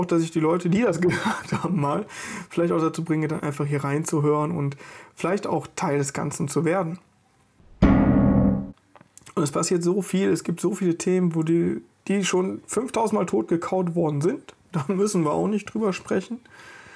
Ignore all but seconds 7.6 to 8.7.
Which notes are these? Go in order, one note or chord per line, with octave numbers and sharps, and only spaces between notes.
E1 C2 G#3 C#4